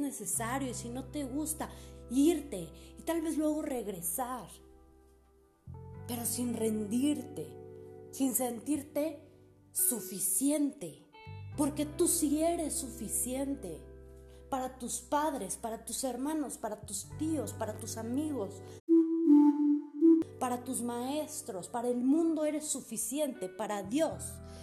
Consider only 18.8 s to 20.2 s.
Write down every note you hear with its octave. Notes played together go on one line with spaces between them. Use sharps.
E4
D4
E4